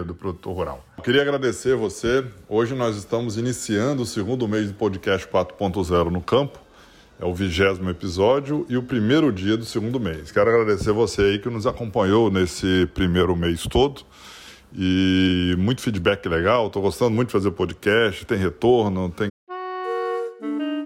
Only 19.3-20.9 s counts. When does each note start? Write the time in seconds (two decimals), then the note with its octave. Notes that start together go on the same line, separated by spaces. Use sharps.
19.50 F#4
19.86 A#4
20.42 A3 D4
20.59 D#4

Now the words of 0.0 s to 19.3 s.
do produtor rural. Eu queria agradecer você. Hoje nós estamos iniciando o segundo mês do podcast 4.0 no campo. É o vigésimo episódio e o primeiro dia do segundo mês. Quero agradecer você aí que nos acompanhou nesse primeiro mês todo. E muito feedback legal, estou gostando muito de fazer podcast, tem retorno, tem